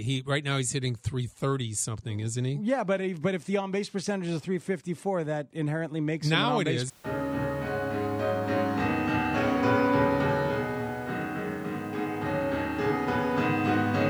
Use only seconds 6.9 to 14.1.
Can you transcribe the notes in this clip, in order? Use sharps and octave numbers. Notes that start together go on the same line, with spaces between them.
D#2 C#3 G#3 C#4 D#5
D#2 C#3 G#3 C#4
G#2 G#3 C#4 F#5
G#2 G#3 C#4
G#2 F#3 C#4 D#5
G#2 F#3 C#4
D#2 D#3 B3
D#2 D#3 B3
C#2 C#3 B3 C#5
C#2 C#3 B3 B4
D#2 C#3 F#3
D#2 C#3 F#3
B2 B3 G#4
B2 B3
F#2 D#3 G#3 F#4
F#2 D#3 G#3
G#2 D#3 B3
G#2 D#3 B3 G#4
D#2 D#3 F#3 C#4
D#2 D#3 F#3 C#4
D#2 C#3 B3 G#4
D#2 C#3 B3 B4
G#2 D#3 B3
G#2 D#3 B3 F#4
D#3 G#3 C#4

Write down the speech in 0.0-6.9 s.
He right now he's hitting three thirty something, isn't he? Yeah, but if, but if the on base percentage is three fifty four, that inherently makes now him it is.